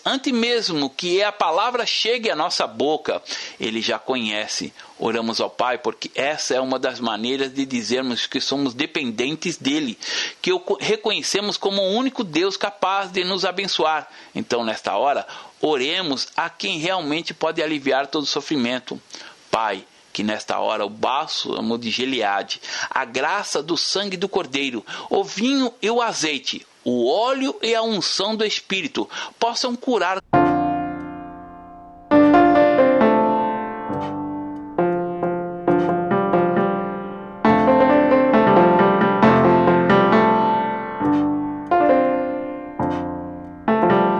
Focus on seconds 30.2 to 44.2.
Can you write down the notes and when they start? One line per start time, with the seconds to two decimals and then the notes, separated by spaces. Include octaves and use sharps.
30.33 F2 D3 F4
32.11 G2 D3 D4
32.34 F4
32.55 D4
32.78 C4
33.01 A3
33.89 G2 D3
34.78 F3
35.23 F3
35.67 G2 D3 F3
35.89 F3
36.11 G3
36.33 F3
36.56 G3
37.45 F2 D3 A3
37.67 C4
37.80 C4
37.89 D4
38.11 C4
38.33 A3
38.47 G3
38.56 F3
38.79 G3
39.01 G3
39.22 F2 C3 A3
39.44 F3
39.67 F3
39.90 G3
40.12 A3
41.00 G2 D3
41.71 F4
41.80 D4
41.89 C4
42.79 F2 D3
43.68 A3
43.83 F3
43.90 G3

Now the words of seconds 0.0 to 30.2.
antes mesmo que a palavra chegue à nossa boca, ele já conhece. Oramos ao Pai porque essa é uma das maneiras de dizermos que somos dependentes dele, que o reconhecemos como o único Deus capaz de nos abençoar. Então, nesta hora, oremos a quem realmente pode aliviar todo sofrimento. Pai, que nesta hora o bálsamo de Gileade, a graça do sangue do Cordeiro, o vinho e o azeite, o óleo e a unção do Espírito possam curar